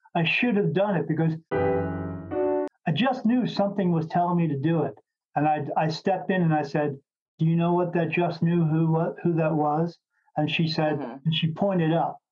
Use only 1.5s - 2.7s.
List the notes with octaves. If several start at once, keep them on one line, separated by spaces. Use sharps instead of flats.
G1 F#2 E3 G4 B4
D4 F#4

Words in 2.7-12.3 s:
I just knew something was telling me to do it. And I, I stepped in and I said, Do you know what that just knew who what, who that was? And she said, mm-hmm. and she pointed up.